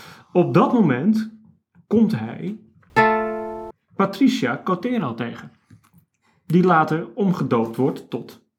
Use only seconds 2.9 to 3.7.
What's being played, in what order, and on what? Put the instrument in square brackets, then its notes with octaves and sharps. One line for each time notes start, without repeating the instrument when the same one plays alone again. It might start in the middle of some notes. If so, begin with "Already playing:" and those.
[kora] A3 F4 A4